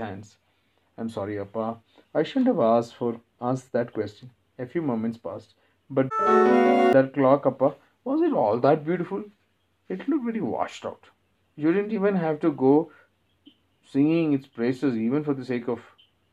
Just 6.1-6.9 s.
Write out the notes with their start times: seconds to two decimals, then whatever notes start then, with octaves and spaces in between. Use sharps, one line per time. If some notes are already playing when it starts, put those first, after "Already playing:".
Already playing: A4
6.19 G#3
6.26 A3 F#4
6.46 B3
6.52 F5
6.65 C#4
6.77 F#4